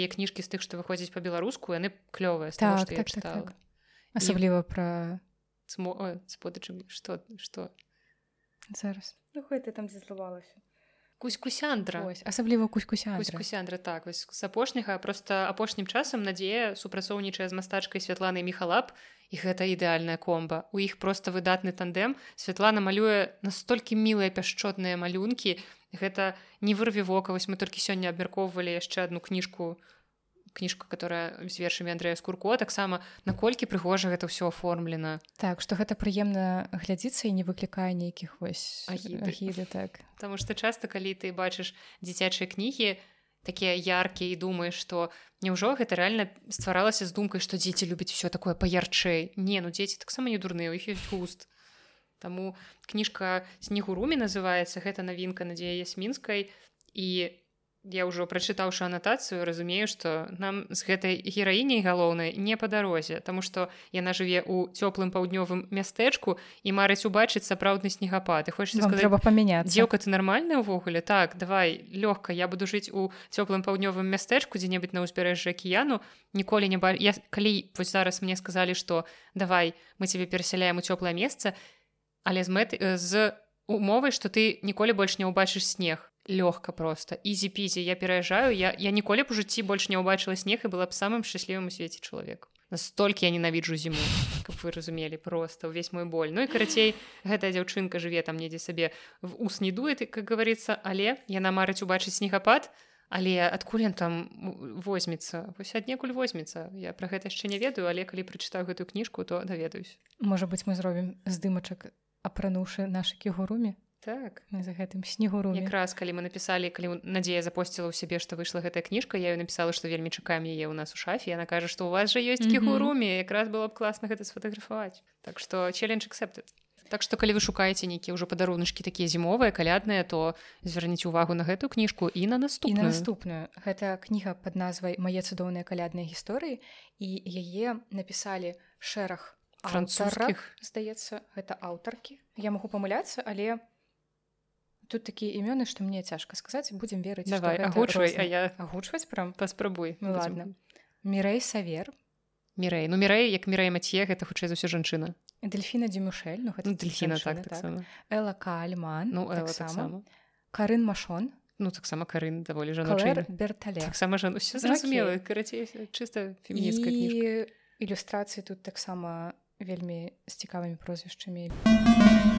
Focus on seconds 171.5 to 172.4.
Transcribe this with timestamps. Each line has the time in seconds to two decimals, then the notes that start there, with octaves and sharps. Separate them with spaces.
171.66 A3
171.86 A#3
172.00 G#3
172.06 A3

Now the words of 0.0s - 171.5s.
яе кніжкі з тых што выходзяць па-беларуску яны клёвыя так што я так так, чытала. так. асабліва пра Цмо... сподачым што што зараз. Ну, ты там дзе злавалася кусь-кусяндра. Асабліва кусь-кусяндра. так вось з апошняга просто апошнім часам надзея супрацоўнічае з мастачкай святланай міхалап і гэта ідэальная комба. У іх просто выдатны тандем Святлана малюе настолькі мілыя пяшчотныя малюнкі. Гэта не вырве вока вось мы толькі сёння абмяркоўвалі яшчэ одну кніжку кніжка которая з вершамі Андрэя скурко таксама наколькі прыгожа гэта ўсё оформлена так што гэта прыемна глядзіцца і не выклікае нейкіх вось Агіды. агіды так. Таму што часта калі ты бачыш дзіцячыя кнігі такія яркія і думаеш што няўжо гэта рэальна стваралася з думкай што дзеці любяць усё такое паярчэй? Не ну дзеці таксама не дурныя у іх ёсць густ. Таму кніжка снегу румі называецца гэта навінка надзея ясмінскай і я ўжо прачытаўшы анатацыю разумею што нам з гэтай гераіняй галоўнай не па дарозе Таму што яна жыве ў цёплым паўднёвым мястэчку і марыць убачыць сапраўдны снегапад і хочется Вам сказаць трэба памяняцца Дзеўка ты нармальная ўвогуле так давай лёгка я буду жыць у цёплым паўднёвым мястэчку дзе-небудзь на ўзбярэжжы акіяну ніколі не ба... я калі вось зараз мне сказалі што давай мы цябе перасяляем у цёплае месца але з мэт з умовай што ты ніколі больш не ўбачыш снег лёгка просто. Ізі-пізі я пераязджаю я, я ніколі б у жыцці больш не ўбачыла снег і была б самым шчаслівым у свеце чалавек настолькі я ненавіджу зіму каб вы разумелі просто ўвесь мой боль. Ну і карацей гэтая дзяўчынка жыве там недзе сабе в ус не дует как говорится але яна марыць убачыць снегапад але адкуль ён там возьмецца вось аднекуль возьмецца я про гэта яшчэ не ведаю. Але калі прачытаю гэтую кніжку то даведаюсь можа быць мы зробім здымачак апрануўшы нашы кігуруме так. За гэтым снегу ру якраз калі мы напісалі калі надзея запосціла ў сябе што выйшла гэтая кніжка я напісала што вельмі чакаем яе ў нас у шафе яна кажа што у вас жа ёсць кігуруме якраз было б класна гэта сфотаграфаваць так што челлендж accepted. Так што калі вы шукаеце нейкія ўжо падаруначкі такія зімовыя калядныя то звярніце увагу на гэтую кніжку і на наступную. наступную. Гэта кніга под назвай мае цудоўныя калядныя гісторыі і яе напісалі шэраг французскіх. здаецца гэта аўтаркі. Я магу памыляцца але тут такія імёны што мне цяжка сказаць будзем верыць давай агучвай а я агучваць прям? паспрабуй ну, ладно. Мірэй савер. Мірэй ну мірэй як мірэй маце гэта хутчэй за ўсё жанчына. Дельфіна дзімушель ну, ну, дельфіна так, так. эла кальман ну так таксама. карын машон. Ну таксама карын даволі жаночы бертале таксама жан усё зразумела карацей чыста феміністка ілюстрацыі тут таксама вельмі з цікавымі прозвішчамі